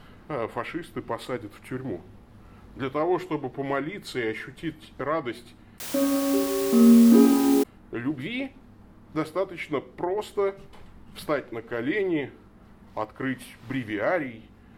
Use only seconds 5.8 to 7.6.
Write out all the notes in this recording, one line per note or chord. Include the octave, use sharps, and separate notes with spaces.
C#4 C#5
G4
A#3
C#4 F4 G#4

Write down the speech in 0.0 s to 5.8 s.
а, фашисты посадят в тюрьму. Для того, чтобы помолиться и ощутить радость